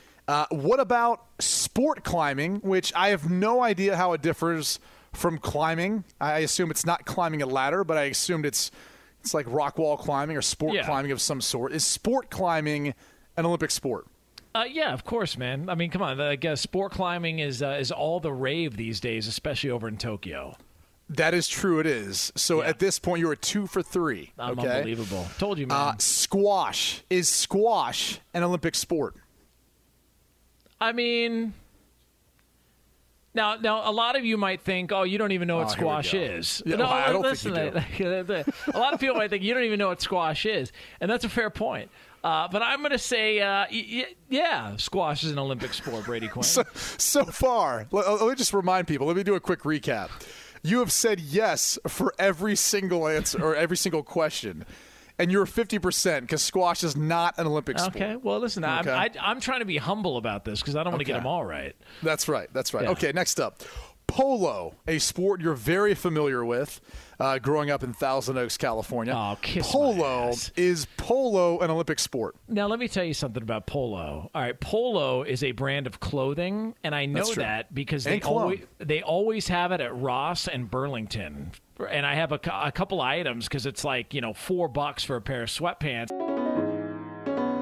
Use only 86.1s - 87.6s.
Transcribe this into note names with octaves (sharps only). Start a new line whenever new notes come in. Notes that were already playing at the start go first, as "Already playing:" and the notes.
Already playing: C#4 F#4
E4
C#4
B3
D#4
G#2 E3
C#4
B3